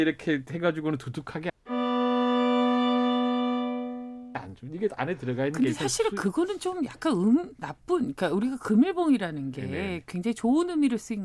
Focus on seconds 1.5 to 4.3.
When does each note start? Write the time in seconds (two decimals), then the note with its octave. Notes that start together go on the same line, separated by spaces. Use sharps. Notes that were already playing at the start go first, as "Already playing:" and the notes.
1.68 B3 D5